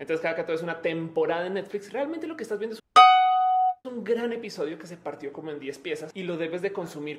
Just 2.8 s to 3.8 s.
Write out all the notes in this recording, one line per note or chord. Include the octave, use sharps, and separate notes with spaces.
F#5 D#6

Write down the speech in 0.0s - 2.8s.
Entonces cada que es una temporada de Netflix realmente realmente lo que estás viendo es